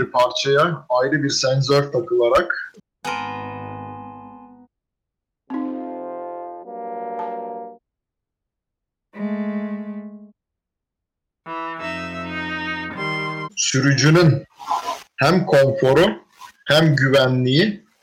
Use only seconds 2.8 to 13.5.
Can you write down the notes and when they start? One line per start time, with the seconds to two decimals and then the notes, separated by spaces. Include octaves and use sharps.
3.05 G#1 B3 A#4 G#5 A5 C6
5.50 F2 C3 F3 C4 D#4
6.63 G2 F#3 A#3
7.19 A5
9.14 G#3 A3
11.46 E3
11.81 F2 D#4 E5
12.23 D#4
12.93 D#3 G3 C6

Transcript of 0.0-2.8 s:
parçaya ayrı bir sensör takılarak